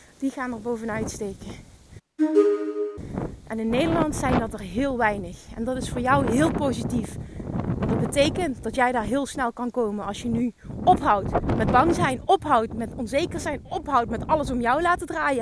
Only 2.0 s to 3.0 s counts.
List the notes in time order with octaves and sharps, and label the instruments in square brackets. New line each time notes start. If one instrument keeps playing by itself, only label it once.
[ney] D#4
G#4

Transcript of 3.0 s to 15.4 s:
En in Nederland zijn dat er heel weinig. En dat is voor jou heel positief. Want dat betekent dat jij daar heel snel kan komen als je nu ophoudt met bang zijn, ophoudt met onzeker zijn, ophoudt met alles om jou laten draaien